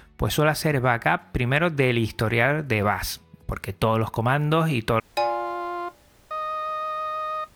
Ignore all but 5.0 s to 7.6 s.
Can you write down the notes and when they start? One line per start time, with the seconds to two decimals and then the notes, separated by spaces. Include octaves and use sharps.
5.17 F4 D5 G#5
6.31 D#5